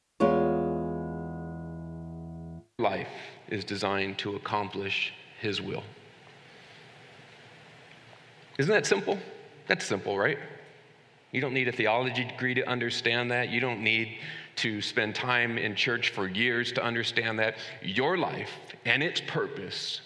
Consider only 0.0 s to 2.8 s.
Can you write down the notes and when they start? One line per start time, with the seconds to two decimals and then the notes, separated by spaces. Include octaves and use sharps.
0.20 E2 G#3 F4 C#5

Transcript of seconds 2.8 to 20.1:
life is designed to accomplish His will. Isn't that simple? That's simple, right? You don't need a theology degree to understand that. You don't need to spend time in church for years to understand that. Your life and its purpose